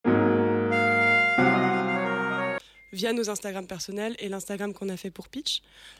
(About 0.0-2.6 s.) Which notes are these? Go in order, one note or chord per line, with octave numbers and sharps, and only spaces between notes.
G#2 F#3 A#3
F5
C2 C3 F#3 C4 F#5
F5
D#5
F#5
F5
F5
C#5
A#4
D#5
C#5